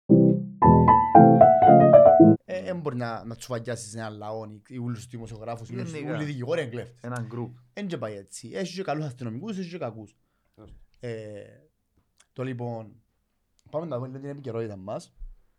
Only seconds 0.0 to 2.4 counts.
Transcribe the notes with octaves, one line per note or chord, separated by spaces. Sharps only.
C3 E3 G3
E2 B2 G#3 B3 A5 B5
A5 B5
C3 E3 A3 F5 G5
E5 F#5
F#5
C#3 F3 A3 D#5 F5
D#5
D5 E5
E5 F#5
A2 E3 G#3